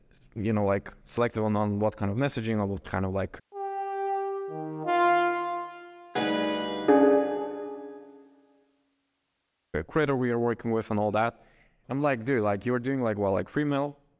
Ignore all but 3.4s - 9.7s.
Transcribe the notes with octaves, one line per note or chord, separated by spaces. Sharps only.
G4
D#3
F4
D2 G3 D#4 G#4 B4 F5 F#5
C#4 D4 G#4